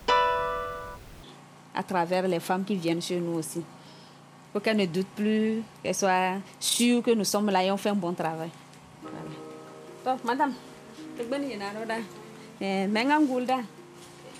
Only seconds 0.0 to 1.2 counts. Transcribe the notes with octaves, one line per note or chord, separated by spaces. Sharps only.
B4 D5 E5 D6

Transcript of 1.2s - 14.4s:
à travers les femmes qui viennent chez nous aussi. Pour qu'elles ne doutent plus, qu'elles soient sûres que nous sommes là et on fait un bon travail. Voilà. Donc, madame.